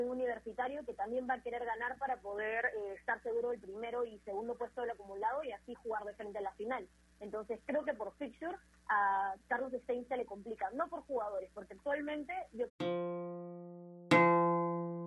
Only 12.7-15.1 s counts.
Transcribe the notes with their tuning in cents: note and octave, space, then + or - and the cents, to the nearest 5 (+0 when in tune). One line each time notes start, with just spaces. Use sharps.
F3 +0
F3 -35